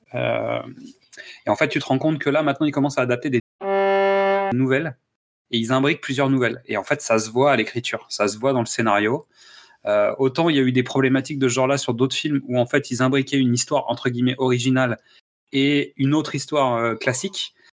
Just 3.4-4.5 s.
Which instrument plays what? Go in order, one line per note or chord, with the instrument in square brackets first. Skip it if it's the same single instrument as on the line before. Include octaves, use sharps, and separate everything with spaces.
[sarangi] G3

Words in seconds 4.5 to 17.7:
nouvelles et ils imbriquent plusieurs nouvelles. Et en fait, ça se voit à l'écriture, ça se voit dans le scénario. Euh, autant il y a eu des problématiques de ce genre-là sur d'autres films où en fait ils imbriquaient une histoire entre guillemets originale et une autre histoire euh, classique.